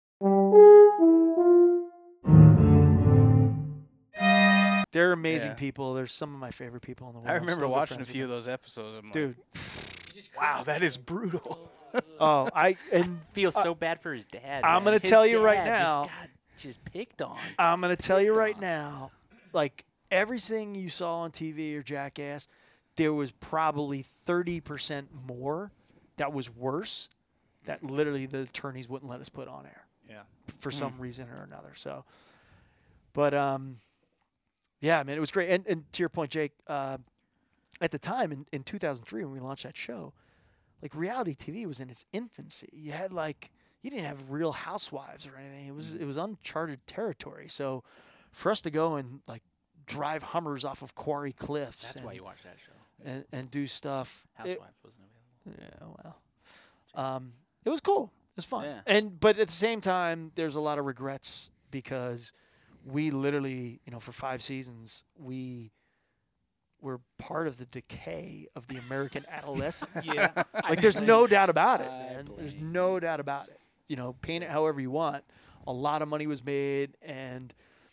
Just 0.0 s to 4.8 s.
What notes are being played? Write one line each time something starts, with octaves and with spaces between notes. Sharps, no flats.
G3
G#4
E4
F4
D#2 A2 D#3 F3 F#3
C#2 F#2 D3 A3
A1 D3 C4
G3 D#5 F5 D#6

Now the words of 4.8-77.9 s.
They're amazing Yeah. people. They're some of my favorite people in the world. I remember watching a few of those episodes. I'm Dude, like, wow, that is brutal. oh, I and Feels so bad for his dad. I'm gonna tell you right now- Just got just picked on. I'm gonna tell you right on. now, like everything you saw on TV or Jackass, there was probably 30% more that was worse that literally the attorneys wouldn't let us put on air. yeah. for some reason or another. So, but um, yeah, man, it was great. And, and to your point, Jake, uh, at the time in, in 2003 when we launched that show, like reality TV was in its infancy. You had like you didn't have Real Housewives or anything. It was it was uncharted territory. So, for us to go and like drive Hummers off of Quarry Cliffs, That's and, why you watch that show. And, and do stuff. it- Housewives wasn't available. yeah, well, um, it was cool. It was fun. Yeah. And but at the same time, there's a lot of regrets because we literally, you know, for five seasons, we were part of the decay of the American adolescence. Yeah. like there's no doubt about it, man. There's no doubt about it. You know, paint it however you want. A lot of money was made, and